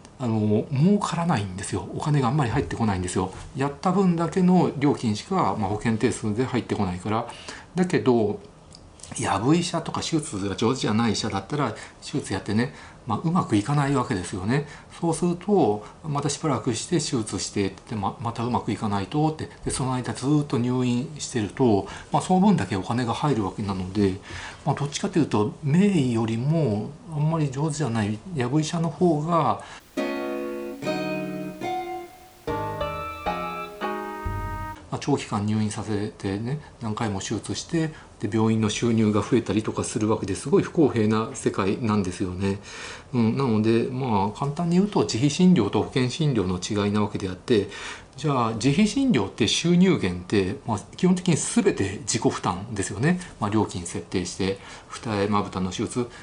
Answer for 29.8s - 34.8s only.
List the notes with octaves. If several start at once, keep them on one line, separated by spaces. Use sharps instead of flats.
A3 B3 C#4 F4 D#5
D3 F#3 D#4 D#5
F4 F5 F#5
G#1 D#3 G#3 D4 A#4
E2 D5 D6 E6
F3 C4 G#4 D#5 F#5 G#5
G#3 D#4 F#4 G#5
F1 G2